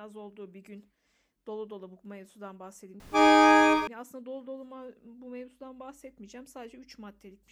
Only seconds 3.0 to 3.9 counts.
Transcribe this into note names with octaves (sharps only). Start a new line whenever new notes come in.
D#4 G#4 G#5 D6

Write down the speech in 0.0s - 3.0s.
az olduğu bir gün dolu dolu bu mevzudan bahsedeyim